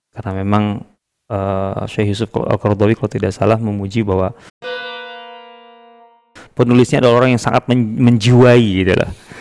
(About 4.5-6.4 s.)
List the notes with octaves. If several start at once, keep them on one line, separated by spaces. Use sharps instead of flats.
A#3 B4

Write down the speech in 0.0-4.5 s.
karena memang uh, Syekh Yusuf Al-Qaradawi kalau tidak salah memuji bahwa